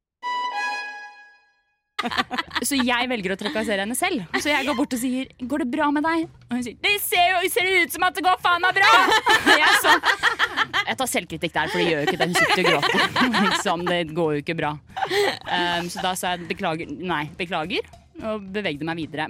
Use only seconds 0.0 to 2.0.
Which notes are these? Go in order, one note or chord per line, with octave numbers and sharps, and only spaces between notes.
B5
G#5